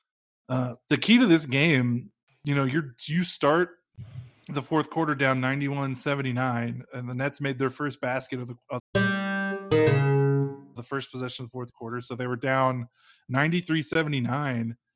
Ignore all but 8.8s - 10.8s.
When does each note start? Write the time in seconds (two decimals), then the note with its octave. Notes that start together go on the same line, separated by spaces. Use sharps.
8.95 G3
9.71 D#3
9.87 C#3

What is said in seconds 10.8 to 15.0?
the first possession of the fourth quarter so they were down 93-79